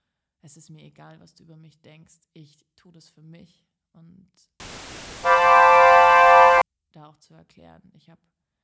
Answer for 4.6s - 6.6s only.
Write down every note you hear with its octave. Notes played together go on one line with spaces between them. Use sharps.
C5 F5 G5 A5 B5 D6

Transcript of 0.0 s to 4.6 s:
es ist mir egal, was du über mich denkst, ich tue das für mich und